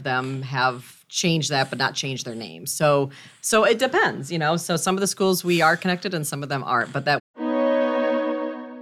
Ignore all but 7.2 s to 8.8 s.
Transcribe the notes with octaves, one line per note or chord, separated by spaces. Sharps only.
B3 D#4 C#5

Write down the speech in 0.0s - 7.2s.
them have change that but not change their name. So so it depends, you know. So some of the schools we are connected and some of them aren't, but that